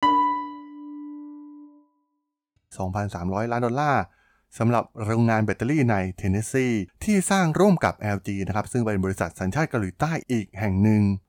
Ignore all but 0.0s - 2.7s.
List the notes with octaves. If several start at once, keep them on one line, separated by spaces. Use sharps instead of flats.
D4 B5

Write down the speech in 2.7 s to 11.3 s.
2,300 ล้านดอลลาร์ สำหรับโรงงานแบตเตอรี่ในเทนเนสซี ที่สร้างร่วมกับ LG นะครับ ซึ่งเป็นบริษัทสัญชาติเกาหลีใต้อีกแห่งหนึ่ง